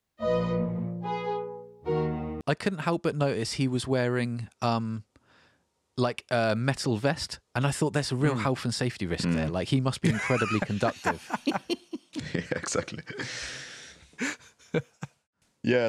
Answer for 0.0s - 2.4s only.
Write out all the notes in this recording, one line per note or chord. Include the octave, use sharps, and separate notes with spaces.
A#1 A#2 F3 B4 D#5
G#4 B4
D#2 D#3 F#4 A#4